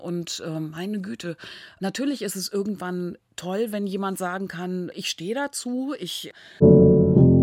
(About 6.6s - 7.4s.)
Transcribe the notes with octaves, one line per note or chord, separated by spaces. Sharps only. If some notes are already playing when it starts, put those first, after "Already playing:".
Already playing: F#1 F2 D3 F#3 A3
F1 F2 C3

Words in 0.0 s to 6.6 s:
Und äh, meine Güte, natürlich ist es irgendwann toll, wenn jemand sagen kann, ich stehe dazu, ich